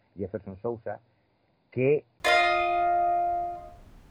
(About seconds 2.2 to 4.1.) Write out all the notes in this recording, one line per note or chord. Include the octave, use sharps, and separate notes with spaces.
F4 D#5 F5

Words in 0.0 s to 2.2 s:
Jefferson Sousa, que